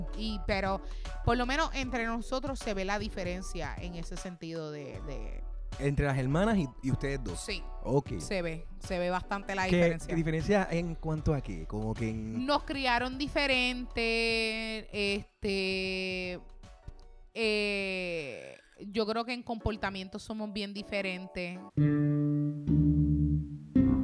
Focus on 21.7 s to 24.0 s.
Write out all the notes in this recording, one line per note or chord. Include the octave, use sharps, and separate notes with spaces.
D3
D2 D#3 C#4 D4
F1 C2 G2 C4